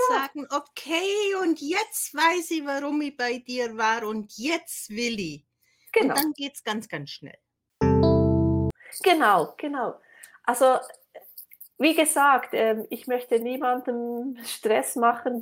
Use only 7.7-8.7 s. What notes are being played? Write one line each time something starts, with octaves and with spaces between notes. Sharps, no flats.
E2 C3 G3 A4
E4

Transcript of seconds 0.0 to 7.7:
sagen, okay, und jetzt weiß ich, warum ich bei dir war und jetzt will ich. Genau. Und dann geht es ganz, ganz schnell.